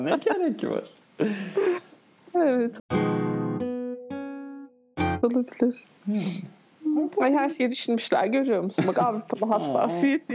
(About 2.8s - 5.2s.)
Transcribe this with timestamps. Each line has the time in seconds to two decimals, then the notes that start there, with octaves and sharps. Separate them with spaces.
2.90 B2 D#3 F3 G#3
3.60 B3
4.10 C#4
4.97 F2 C#3 F3 D#4 F#4 G5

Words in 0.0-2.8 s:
ne gerek var? evet